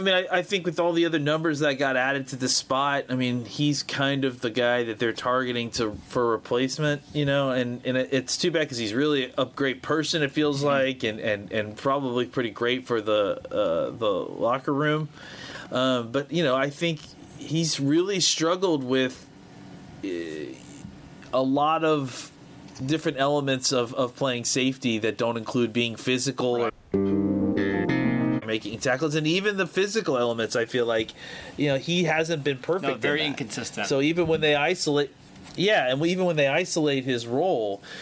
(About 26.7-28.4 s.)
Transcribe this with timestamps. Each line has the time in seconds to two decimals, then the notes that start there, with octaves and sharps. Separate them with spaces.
26.94 G2 G4
27.10 D#3
27.26 C4
27.41 D#2
27.56 G2 G4
27.73 F3
27.88 C3 D#4
28.04 A#2
28.21 D#4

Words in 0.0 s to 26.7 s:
I mean, I, I, think with all the other numbers that got added to the spot, I mean, he's kind of the guy that they're targeting to for replacement. You know, and and it's too bad because he's really a great person. It feels mm-hmm. like, and, and and probably pretty great for the uh, the locker room. Um, but you know, I think he's really struggled with uh, a lot of different elements of, of playing safety that don't include being physical right.